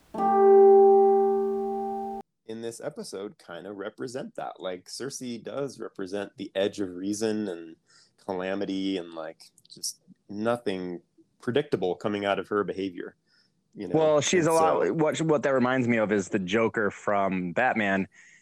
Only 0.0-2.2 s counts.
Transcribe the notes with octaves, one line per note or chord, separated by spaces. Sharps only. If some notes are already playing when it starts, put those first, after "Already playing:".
A3 G4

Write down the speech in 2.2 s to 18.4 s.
in this episode, kind of represent that. Like Cersei does represent the edge of reason and calamity, and like just nothing predictable coming out of her behavior. You know? Well, she's and a so, lot. What what that reminds me of is the Joker from Batman.